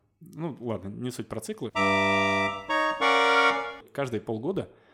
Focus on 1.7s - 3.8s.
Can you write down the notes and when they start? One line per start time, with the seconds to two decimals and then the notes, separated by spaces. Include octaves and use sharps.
1.76 G2 E5 A#5 D6
2.69 D#4 C#5 A#5 C#6
3.01 C#4 A#4 D5 F5 F#5 C#6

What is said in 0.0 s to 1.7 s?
ну, ладно, не суть про циклы.